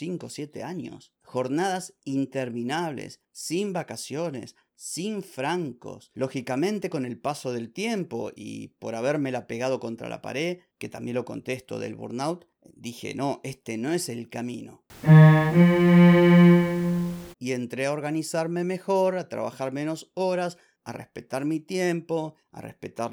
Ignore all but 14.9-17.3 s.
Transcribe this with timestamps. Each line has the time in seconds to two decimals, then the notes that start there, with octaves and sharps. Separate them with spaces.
15.07 D#3
15.56 F3